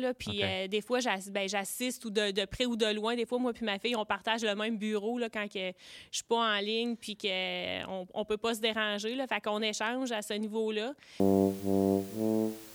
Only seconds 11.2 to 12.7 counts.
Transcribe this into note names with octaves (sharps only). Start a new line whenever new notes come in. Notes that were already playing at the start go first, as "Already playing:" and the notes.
Already playing: G2
G2
A2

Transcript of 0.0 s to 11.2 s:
Là, puis euh, des fois, ben, j'assiste ou de, de près ou de loin. Des fois, moi puis ma fille, on partage le même bureau là, quand que je suis pas en ligne puis qu'on on peut pas se déranger. Là, fait qu'on échange à ce niveau-là.